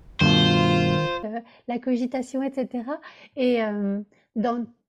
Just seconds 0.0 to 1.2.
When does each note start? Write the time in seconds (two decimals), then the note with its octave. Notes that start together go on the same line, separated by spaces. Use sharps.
0.21 G2 B2 D#3 F4 C5